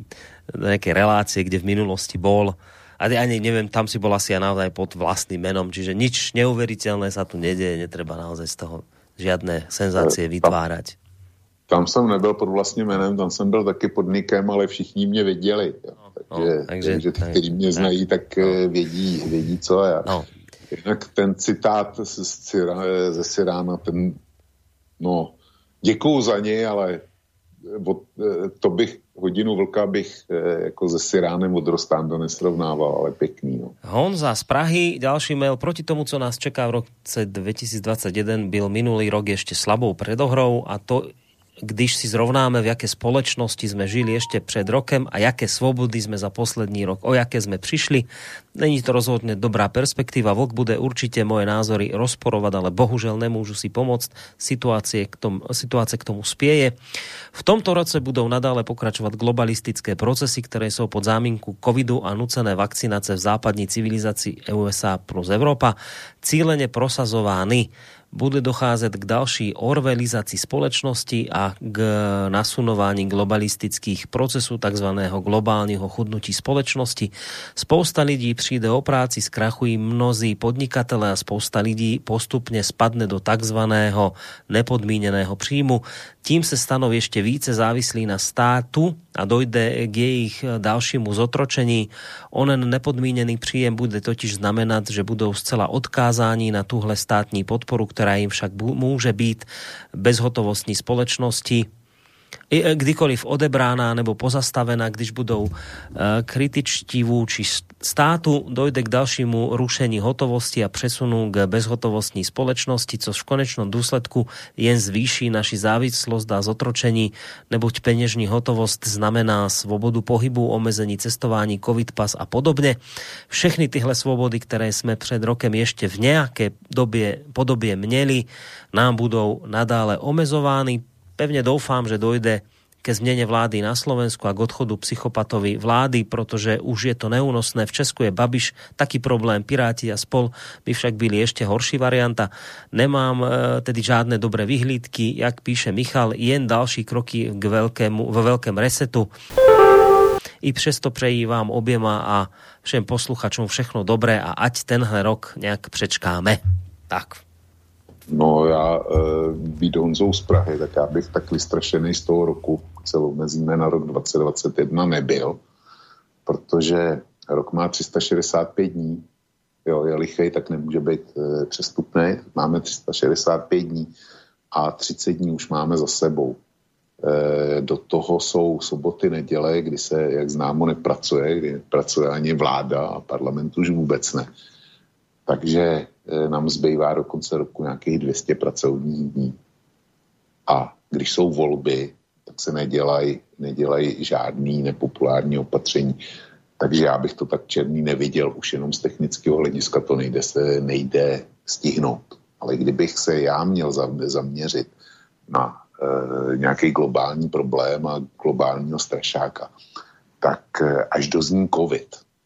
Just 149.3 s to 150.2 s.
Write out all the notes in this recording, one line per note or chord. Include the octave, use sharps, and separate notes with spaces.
C5
A4
G4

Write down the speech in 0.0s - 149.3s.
do nejakej relácie, kde v minulosti bol. A ani neviem, tam si bol asi aj naozaj pod vlastným menom, čiže nič neuveriteľné sa tu nedieje, netreba naozaj z toho žiadne senzácie vytvárať tam jsem nebyl pod vlastním jménem, tam jsem byl taky pod nikem, ale všichni mě věděli. Jo. Takže, no, takže, takže ty, kteří mě znají, tak no. Eh, vědí, vědí, co já. No. Jinak ten citát z, ze Sirána, ten, no, děkuju za něj, ale od, eh, to bych hodinu vlka bych eh, jako se Siránem od Rostánda nesrovnával, ale pekný. No. Honza z Prahy, ďalší mail. Proti tomu, co nás čeká v roce 2021, byl minulý rok ešte slabou predohrou a to když si zrovnáme, v jaké společnosti jsme žili ještě před rokem a jaké svobody jsme za poslední rok, o jaké jsme přišli. Není to rozhodně dobrá perspektíva. Vlk bude určitě moje názory rozporovat, ale bohužel nemůžu si pomoct. Situácie k tomu, situace k tomu spieje. V tomto roce budou nadále pokračovat globalistické procesy, které jsou pod záminku covidu a nucené vakcinace v západní civilizaci USA plus Evropa cílene prosazovány bude docházet k další orvelizaci společnosti a k nasunování globalistických procesů, takzvaného globálního chudnutí společnosti. Spousta lidí přijde o práci, zkrachují mnozí podnikatele a spousta lidí postupně spadne do takzvaného nepodmíněného příjmu. Tím se stanou ještě více závislí na státu a dojde k jejich dalšímu zotročení. Onen nepodmínený příjem bude totiž znamenat, že budou zcela odkázáni na tuhle státní podporu, která jim však může být bezhotovostní společnosti. E, kdykoliv odebrána nebo pozastavená, když budou e, kritičtí vůči státu, dojde k dalšímu rušení hotovosti a přesunu k bezhotovostní společnosti, což v konečnom důsledku jen zvýší naši závislost a zotročení, neboť peněžní hotovost znamená svobodu pohybu, omezení cestování, covid pas a podobně. Všechny tyhle svobody, které jsme před rokem ještě v nějaké době, podobě měli, nám budou nadále omezovány Pevne doufám, že dojde ke zmene vlády na Slovensku a k odchodu psychopatovi vlády, protože už je to neúnosné. V Česku je Babiš taký problém, Piráti a spol by však byli ešte horší varianta. Nemám e, tedy žádné dobré vyhlídky, jak píše Michal, jen další kroky k veľkému, ve veľkém resetu.